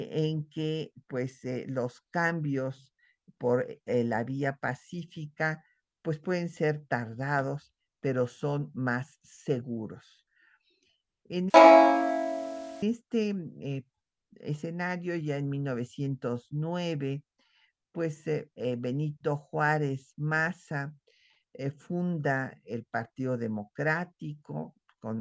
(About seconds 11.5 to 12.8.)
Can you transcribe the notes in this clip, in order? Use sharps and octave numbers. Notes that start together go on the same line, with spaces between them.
A#3 C#4 E4